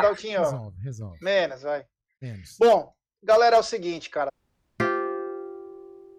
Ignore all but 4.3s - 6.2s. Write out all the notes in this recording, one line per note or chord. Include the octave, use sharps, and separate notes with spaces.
F4 G4 C5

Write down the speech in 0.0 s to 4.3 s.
Adaltinho, resolve, resolve. Menos, vai. Menos. Bom, galera, é o seguinte, cara.